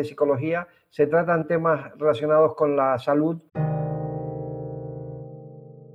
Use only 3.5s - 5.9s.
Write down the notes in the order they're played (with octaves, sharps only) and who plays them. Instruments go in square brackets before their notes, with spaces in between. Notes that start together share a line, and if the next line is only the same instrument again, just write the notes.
[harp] D2 C3 D#3 D#5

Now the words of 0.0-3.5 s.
psicología, se tratan temas relacionados con la salud,